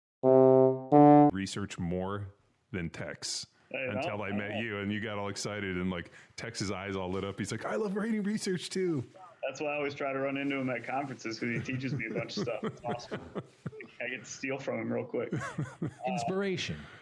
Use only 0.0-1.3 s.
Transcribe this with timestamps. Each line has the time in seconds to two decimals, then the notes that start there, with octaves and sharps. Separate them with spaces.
0.24 C3
0.92 D3